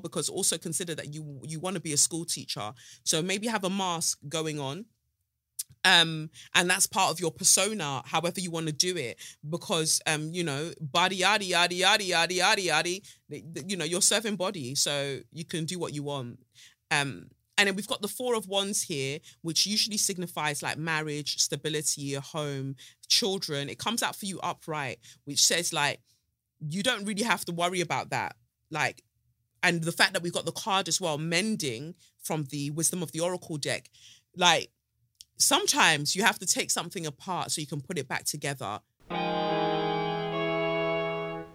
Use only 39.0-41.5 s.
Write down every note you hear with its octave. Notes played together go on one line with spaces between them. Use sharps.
D#3 F3 G#3 G5
E3 G#4
E4 C#5